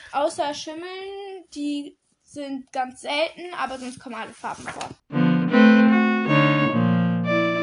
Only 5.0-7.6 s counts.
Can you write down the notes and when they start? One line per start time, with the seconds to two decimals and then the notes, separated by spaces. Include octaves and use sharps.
5.12 D3 F3 B3
5.50 A3 C4 B4
5.89 F#4
6.28 D3 D#4 C#5
6.70 A#2 F3
7.26 E4 D5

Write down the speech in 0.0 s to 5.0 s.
Außer Schimmeln, die sind ganz selten, aber sonst kommen alle Farben vor.